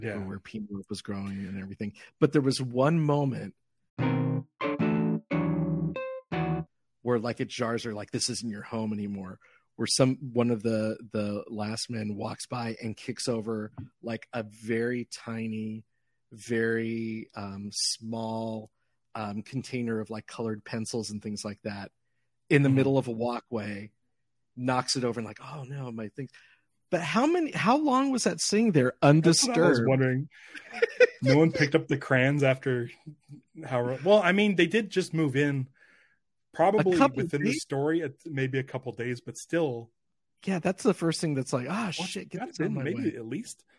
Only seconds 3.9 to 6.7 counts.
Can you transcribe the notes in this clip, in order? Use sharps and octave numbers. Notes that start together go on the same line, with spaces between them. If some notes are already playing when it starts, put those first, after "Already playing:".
B2 D#3 B3 C4 A#4
D4 A4 C#5 D5 C6
E3 A3 D4 F#4 A4
D#2 E3 F#3 D4 C#5
C5
D#2 E3 F#4 D5 F#5